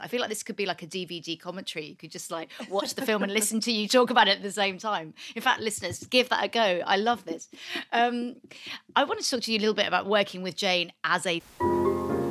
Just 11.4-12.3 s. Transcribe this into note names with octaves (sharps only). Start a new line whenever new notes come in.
F2 C3 F3 G#3 F4
G4
C#3 G3 A#3 F4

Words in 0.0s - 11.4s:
I feel like this could be like a DVD commentary. You could just like watch the film and listen to you talk about it at the same time. In fact, listeners, give that a go. I love this. Um, I wanted to talk to you a little bit about working with Jane as a